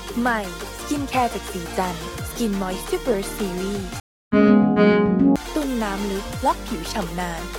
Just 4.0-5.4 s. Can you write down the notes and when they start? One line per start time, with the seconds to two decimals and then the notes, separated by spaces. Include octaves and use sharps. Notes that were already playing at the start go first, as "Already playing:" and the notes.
4.33 G#3 A#3 C#4
4.47 G#3 B3
4.62 E3
4.77 F#3 G#3
4.91 G#3
5.06 F#3 A#3
5.19 A#3 C#4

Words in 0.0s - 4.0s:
ใหม่ skincare จากสีจัน สกินมอยส์ r เ Burst Series